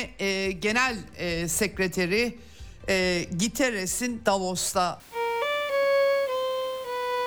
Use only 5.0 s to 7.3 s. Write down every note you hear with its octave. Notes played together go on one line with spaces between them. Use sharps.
A#4
D5
C#5
C5
B4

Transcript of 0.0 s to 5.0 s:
e, Genel e, Sekreteri e, Giteres'in Davos'ta